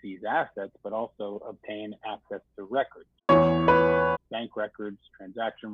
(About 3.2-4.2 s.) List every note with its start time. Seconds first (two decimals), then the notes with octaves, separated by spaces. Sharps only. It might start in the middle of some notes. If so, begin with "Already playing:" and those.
3.29 E2 E3 C#5
3.68 B4